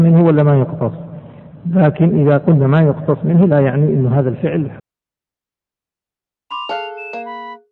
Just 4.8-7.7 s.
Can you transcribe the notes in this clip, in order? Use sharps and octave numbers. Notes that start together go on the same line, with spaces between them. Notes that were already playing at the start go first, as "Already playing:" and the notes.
B5 C6 D6 F7
G#4 A4 F5 F#6
E7
A#3
B5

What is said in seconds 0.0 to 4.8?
منه ولا ما يقتص؟ لكن إذا قلنا ما يقتص منه لا يعني أن هذا الفعل